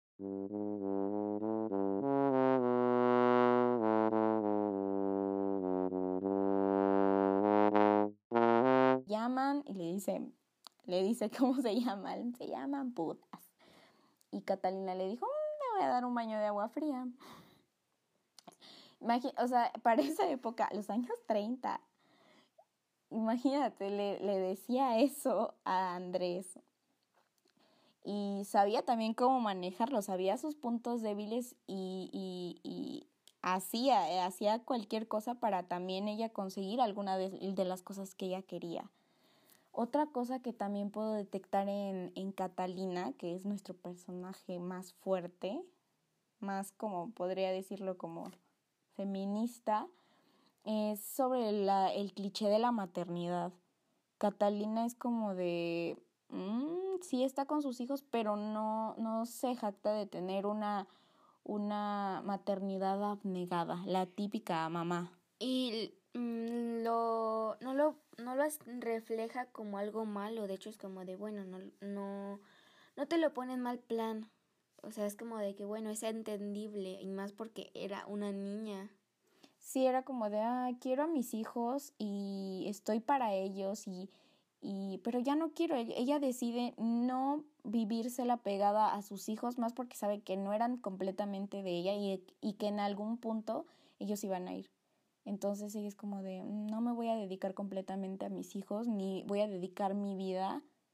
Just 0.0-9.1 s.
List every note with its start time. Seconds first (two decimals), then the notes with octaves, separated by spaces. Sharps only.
0.20 G2
0.50 G#2
0.80 G2
1.10 G#2
1.40 A2
1.70 G2
2.01 C#3
2.30 C3
2.60 B2
3.80 A2
4.10 A2
4.41 G#2
4.71 G2
5.61 F#2
5.91 F#2
6.22 G2
7.41 G#2
7.72 G#2
8.32 A#2
8.62 C3